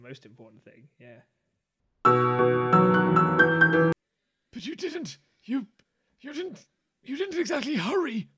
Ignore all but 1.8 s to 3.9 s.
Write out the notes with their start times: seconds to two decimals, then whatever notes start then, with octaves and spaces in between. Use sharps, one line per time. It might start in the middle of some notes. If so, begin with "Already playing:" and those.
2.05 B2 E6
2.39 B2
2.73 F#3 E6
2.94 F#6
3.06 E2
3.16 E6
3.38 E3 G6
3.61 G6
3.73 E3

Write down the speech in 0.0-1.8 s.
most important thing. Yeah.